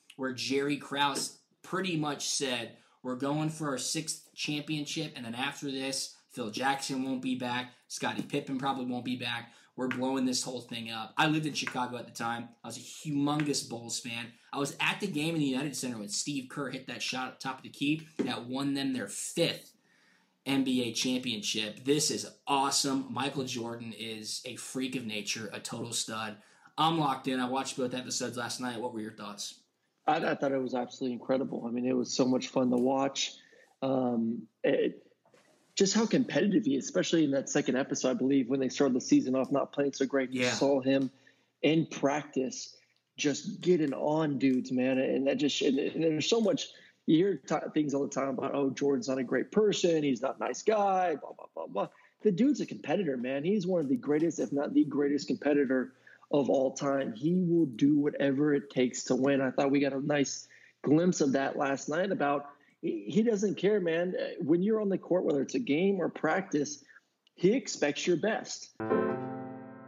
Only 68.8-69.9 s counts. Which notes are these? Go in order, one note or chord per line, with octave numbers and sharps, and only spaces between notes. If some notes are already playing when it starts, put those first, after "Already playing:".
Already playing: A2
F#3 A3 C4
C3